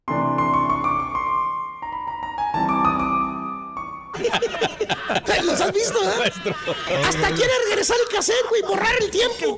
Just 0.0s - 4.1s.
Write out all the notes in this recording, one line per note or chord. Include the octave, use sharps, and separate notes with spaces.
C3 E3 A3 D4 C6
C6
C#6
C#6
D6
C#6
C6
A#5
B5
A#5
A#5
G#5
E3 G3 C4 A5
D6
D#6
D6
C#6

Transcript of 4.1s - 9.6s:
¿Los has visto, eh? Hasta quiere regresar el cassette, güey, borrar el tiempo.